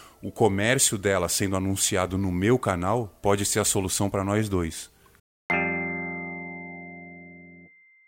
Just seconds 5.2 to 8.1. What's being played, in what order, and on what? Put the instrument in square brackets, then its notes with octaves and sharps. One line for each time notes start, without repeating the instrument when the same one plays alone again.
[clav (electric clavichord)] F2 G3 [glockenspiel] C7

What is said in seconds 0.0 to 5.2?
o comércio dela sendo anunciado no meu canal pode ser a solução para nós dois.